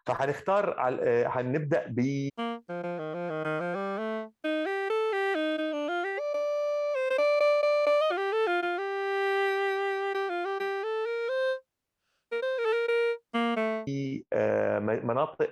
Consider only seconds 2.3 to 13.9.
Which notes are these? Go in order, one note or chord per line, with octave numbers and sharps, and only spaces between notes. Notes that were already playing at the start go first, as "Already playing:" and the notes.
A#3
F3
F3
D#3
F3
D#3
D#3
F3
G3
A3
D#4
G4
A4
G4
D#4
D#4
D4
F4
G4
D5
D5
C5
C5
D5
D5
D5
D5
D#5
F4
G4
A4
F4
F4
G4
G4
F4
G4
G4
A4
A#4
C5
A#4
C5
A#4
A4
A#4
A#4
A#3
A3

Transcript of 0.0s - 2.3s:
فهنختار هنبدأ